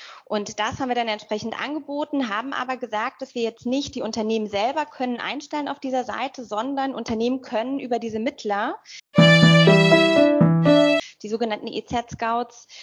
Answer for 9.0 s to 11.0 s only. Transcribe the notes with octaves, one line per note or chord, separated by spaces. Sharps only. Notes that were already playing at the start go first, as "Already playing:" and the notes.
E3 D5
E3
G3 E5
E4
D4
E3
D4 E5